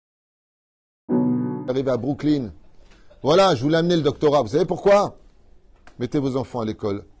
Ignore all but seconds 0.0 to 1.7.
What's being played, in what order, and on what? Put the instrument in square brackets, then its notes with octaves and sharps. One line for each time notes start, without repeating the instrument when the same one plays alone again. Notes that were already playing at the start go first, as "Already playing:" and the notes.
[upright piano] B2 D3 F#3 B3 D#4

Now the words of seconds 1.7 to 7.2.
arrivé à Brooklyn. Voilà, je voulais amener le doctorat. Vous savez pourquoi? Mettez vos enfants à l'école